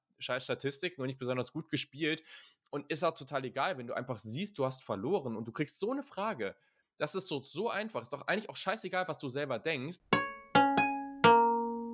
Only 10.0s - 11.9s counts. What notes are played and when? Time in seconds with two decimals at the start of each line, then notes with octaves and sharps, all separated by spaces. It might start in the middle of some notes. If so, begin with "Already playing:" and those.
10.13 C#5
10.55 C#4
10.77 G#5
11.24 A#3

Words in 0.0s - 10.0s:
scheiß Statistiken und nicht besonders gut gespielt. Und ist auch total egal, wenn du einfach siehst, du hast verloren und du kriegst so eine Frage. Das ist so, so einfach. Ist doch eigentlich auch scheißegal, was du selber denkst.